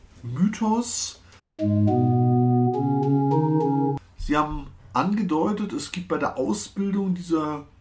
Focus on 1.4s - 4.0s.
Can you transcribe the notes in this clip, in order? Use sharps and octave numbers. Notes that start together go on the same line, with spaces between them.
G#2 G#3
B2 B3
C#3 C#4
C#3 C#4
D#3 D#4
C#3 C#4